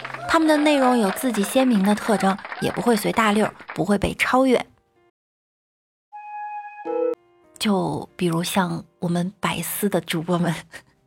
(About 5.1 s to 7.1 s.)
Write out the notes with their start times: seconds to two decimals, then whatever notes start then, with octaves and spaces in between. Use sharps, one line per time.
6.13 G#5
6.85 E4 A#4 B4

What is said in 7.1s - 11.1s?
就比如像我们百思的主播们，